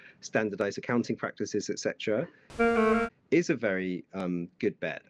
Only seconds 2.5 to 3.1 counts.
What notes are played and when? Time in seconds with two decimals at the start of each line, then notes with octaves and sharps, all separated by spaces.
2.59 A#3
2.77 A3
2.93 A#3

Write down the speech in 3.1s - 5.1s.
is a very um, good bet.